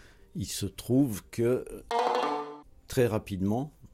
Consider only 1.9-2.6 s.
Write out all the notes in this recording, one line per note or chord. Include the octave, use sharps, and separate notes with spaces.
A#3
B3
F#3
B3
D3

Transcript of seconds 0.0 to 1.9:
il se trouve que